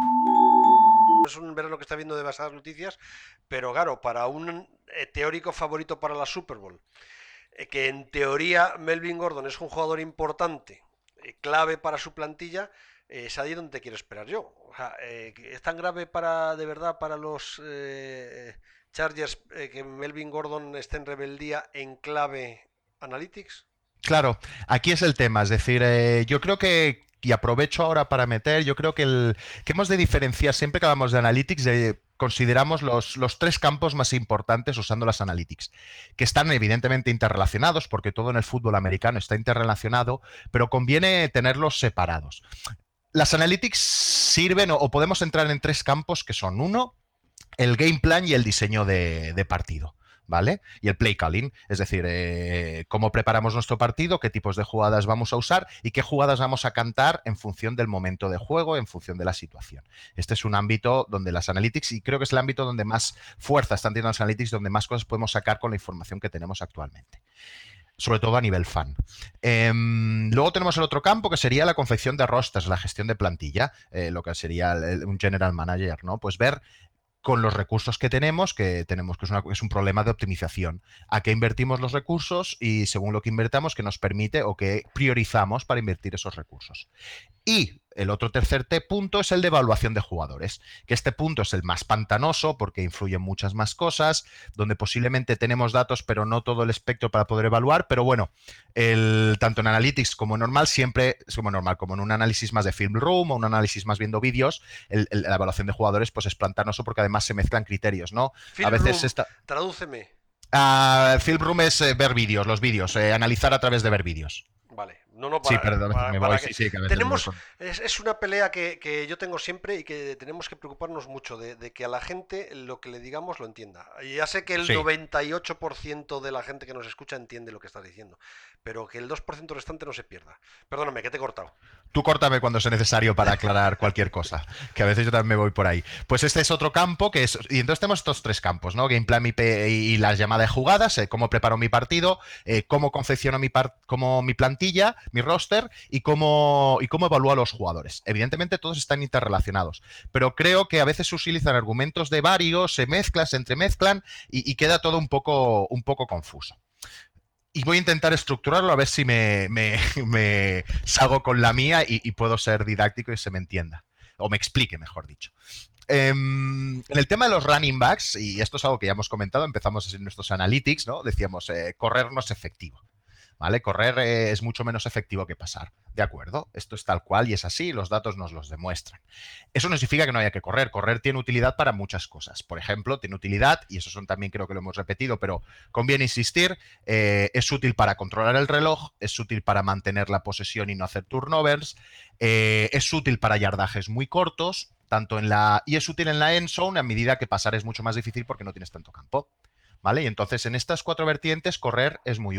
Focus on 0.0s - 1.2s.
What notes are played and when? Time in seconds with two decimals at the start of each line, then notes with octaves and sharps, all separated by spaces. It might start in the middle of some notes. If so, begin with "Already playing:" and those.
Already playing: B3 A5
0.20 D#4
0.25 F#4 G#5
0.35 A5
0.64 A3 A5
1.08 E4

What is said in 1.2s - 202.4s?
es un verano que está viendo demasiadas noticias, pero claro, para un eh, teórico favorito para la Super Bowl, eh, que en teoría Melvin Gordon es un jugador importante, eh, clave para su plantilla, es ahí donde te quiero esperar yo. O sea, ¿Es tan grave para de verdad para los Chargers que Melvin Gordon esté en rebeldía en clave Analytics? Claro, aquí es el tema, es decir, eh, yo creo que, y aprovecho ahora para meter, yo creo que, el, que hemos de diferenciar, siempre que hablamos de analytics, consideramos los, los, tres campos más importantes usando las analytics, que están evidentemente interrelacionados, porque todo en el fútbol americano está interrelacionado, pero conviene tenerlos separados. Las analytics sirven o, podemos entrar en tres campos que son, uno, el game plan y el diseño de partido. ¿Vale? Y el play calling, es decir, eh, cómo preparamos nuestro partido, qué tipos de jugadas vamos a usar y qué jugadas vamos a cantar en función del momento de juego, en función de la situación. Este es un ámbito donde las analytics, y creo que es el ámbito donde más fuerza están teniendo las analytics, donde más cosas podemos sacar con la información que tenemos actualmente sobre todo a nivel fan. Em, luego tenemos el otro campo que sería la confección de rosters, la gestión de plantilla, eh, lo que sería un general manager, ¿no? Pues ver con los recursos que tenemos, que tenemos que es, es, un problema de optimización. A qué invertimos los recursos y según lo que invertamos, que nos permite o que priorizamos para invertir esos recursos. Y el otro tercer punto es el de evaluación de jugadores, que este punto es el más pantanoso porque influyen muchas más cosas, donde posiblemente tenemos datos pero no todo el espectro para poder evaluar, pero bueno, el, tanto en Analytics como en normal, siempre es como normal, como en un análisis más de film room o un análisis más viendo vídeos, la evaluación de jugadores pues es pantanoso porque además se mezclan criterios, ¿no? a veces está... Tradúceme. Uh, film room es eh, ver vídeos, los vídeos, eh, analizar a través de ver vídeos. Vale, No, no, para, sí, perdón, me voy, sí, sí, que tenemos, es, una pelea que, yo tengo siempre y que tenemos que preocuparnos mucho de, que a la gente lo que le digamos lo entienda. Y ya sé que el 98% de la gente que nos escucha entiende lo que estás diciendo, pero que el 2% restante no se pierda. Perdóname, que te he cortado. Tú córtame cuando sea necesario para aclarar cualquier cosa, que a veces yo también me voy por ahí. Pues este es otro campo que es, y entonces tenemos estos tres campos, ¿no? Game plan y las llamadas de jugadas, eh, cómo preparo mi partido, eh, cómo confecciono mi, como mi plantilla, mi roster y cómo, y cómo evalúo a los jugadores. Evidentemente todos están interrelacionados, pero creo que a veces se utilizan argumentos de varios, se mezclan, se entremezclan y, queda todo un poco, un poco confuso y voy a intentar estructurarlo a ver si me, salgo con la mía y, y, puedo ser didáctico y se me entienda. O me explique, mejor dicho. Em, en el tema de los running backs, y esto es algo que ya hemos comentado, empezamos en nuestros analytics, ¿no? Decíamos, eh, correr no es efectivo. ¿Vale? Correr eh, es mucho menos efectivo que pasar. De acuerdo, esto es tal cual y es así, los datos nos los demuestran. Eso no significa que no haya que correr. Correr tiene utilidad para muchas cosas. Por ejemplo, tiene utilidad, y eso son también creo que lo hemos repetido, pero conviene insistir, eh, es útil para controlar el reloj, es útil para mantener la posesión y no hacer turnovers, es útil para yardajes muy cortos, tanto en la. Y es útil en la end zone a medida que pasar es mucho más difícil porque no tienes tanto campo. ¿Vale? Y entonces en estas cuatro vertientes correr es muy